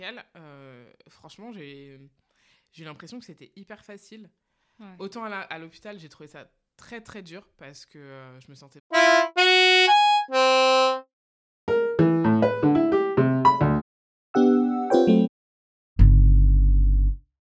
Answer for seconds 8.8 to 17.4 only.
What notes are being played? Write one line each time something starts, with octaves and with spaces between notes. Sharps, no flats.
E4 F4
F#4
G#5
C4
A#4
E3
A2
B4
D3
E4
G4
C3
B5
D2
B3 D4 G4 F#5 E6
C4 F4 G4 B4 C#5 G5
F#3 A3 C4
G1 C#3